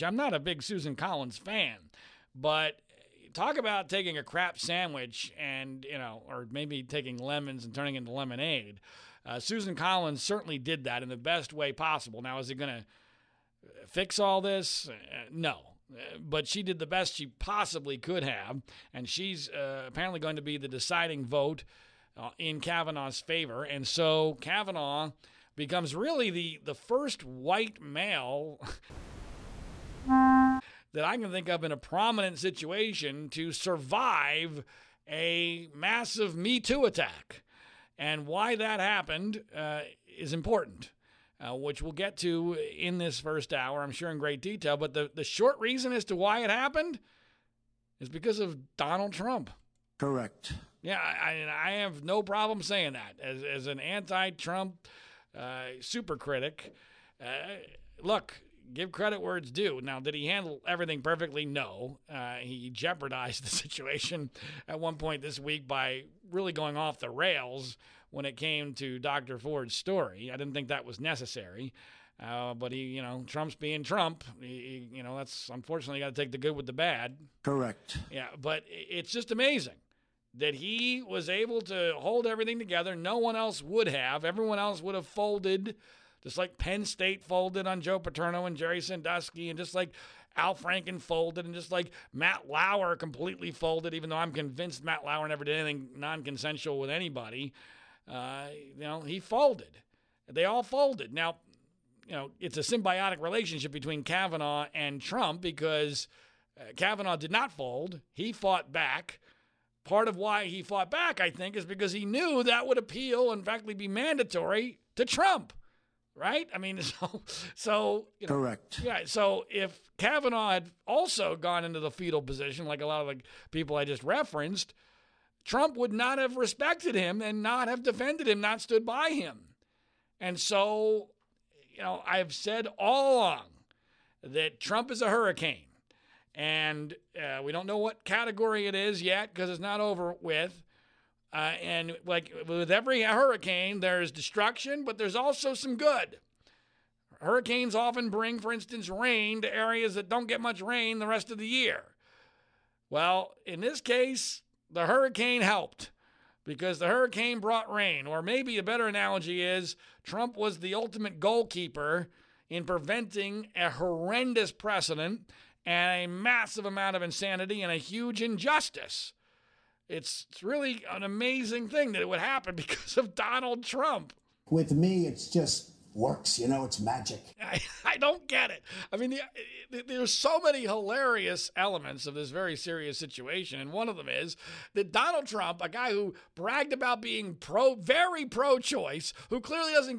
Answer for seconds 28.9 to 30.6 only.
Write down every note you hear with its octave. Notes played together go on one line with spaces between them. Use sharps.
C4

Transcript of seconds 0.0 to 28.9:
I'm not a big Susan Collins fan, but talk about taking a crap sandwich and you know or maybe taking lemons and turning into lemonade uh, susan collins certainly did that in the best way possible now is it going to fix all this? Uh, no. Uh, but she did the best she possibly could have, and she's uh, apparently going to be the deciding vote uh, in Kavanaugh's favor. And so Kavanaugh becomes really the, the first white male